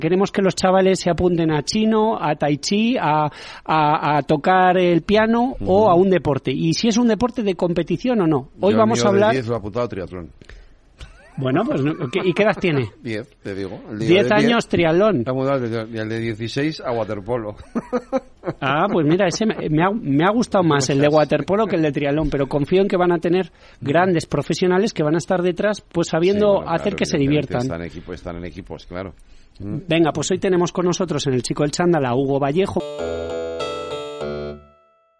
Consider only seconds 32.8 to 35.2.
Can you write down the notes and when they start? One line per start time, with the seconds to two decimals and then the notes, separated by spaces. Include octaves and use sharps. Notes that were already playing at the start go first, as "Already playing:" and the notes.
Already playing: D3 D5
32.99 E2
33.30 E2
33.60 D3 E5
33.91 D3
34.21 D2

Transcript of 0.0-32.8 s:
Queremos que los chavales se apunten a chino, a tai chi, a, a- a tocar el piano o a un deporte. Y si es un deporte de competición o no. Hoy Yo vamos a de hablar. 10 lo he apuntado a triatlón. Bueno, pues no- ¿qué- ¿y qué edad tiene? 10, te digo. El día 10 de años triatlón. La mudado y el de 16 a waterpolo. Ah, pues mira, ese me, me ha, me ha gustado más el de waterpolo que el de triatlón, pero confío en que van a tener grandes profesionales que van a estar detrás, pues sabiendo Sí, bueno, hacer claro, que se diviertan. Están, en equipo, están en equipos, claro. Mm. Venga, pues hoy tenemos con nosotros en el Chico del Chándal a Hugo Vallejo.